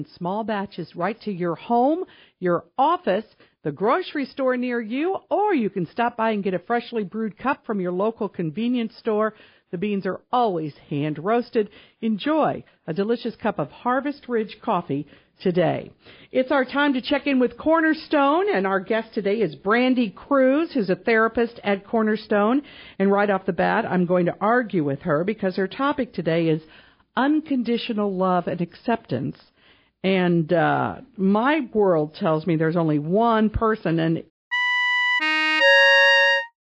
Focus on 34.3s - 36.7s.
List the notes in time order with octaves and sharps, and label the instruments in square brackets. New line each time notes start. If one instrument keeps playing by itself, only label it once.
[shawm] B5
D#4
[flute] C#5 [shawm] A#5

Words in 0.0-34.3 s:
small batches right to your home, your office, the grocery store near you, or you can stop by and get a freshly brewed cup from your local convenience store. The beans are always hand roasted. Enjoy a delicious cup of Harvest Ridge coffee today. It's our time to check in with Cornerstone, and our guest today is Brandy Kruse, who's a therapist at Cornerstone. And right off the bat, I'm going to argue with her because her topic today is unconditional love and acceptance. And uh, my world tells me there's only one person, and